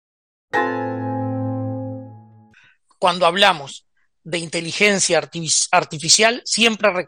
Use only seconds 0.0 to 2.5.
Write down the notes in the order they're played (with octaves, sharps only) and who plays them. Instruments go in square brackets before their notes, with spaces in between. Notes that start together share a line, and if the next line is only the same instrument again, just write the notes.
[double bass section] A2 [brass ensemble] C4 [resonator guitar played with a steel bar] F4 A4 B4 [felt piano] G#5 A#6